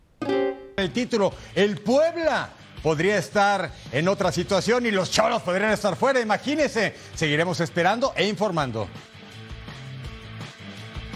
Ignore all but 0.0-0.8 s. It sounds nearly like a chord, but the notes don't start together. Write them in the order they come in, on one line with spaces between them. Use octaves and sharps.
D#4 C#4 G4 C4